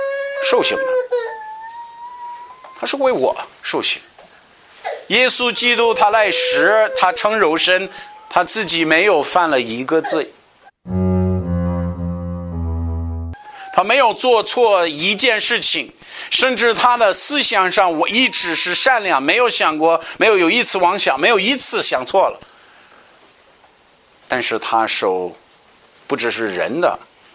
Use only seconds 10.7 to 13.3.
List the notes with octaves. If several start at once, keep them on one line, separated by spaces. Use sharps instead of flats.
F#2
F2
F2
E2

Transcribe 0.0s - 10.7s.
受刑的。他是为我受刑。耶稣基督他来时，他称肉身，他自己没有犯了一个罪，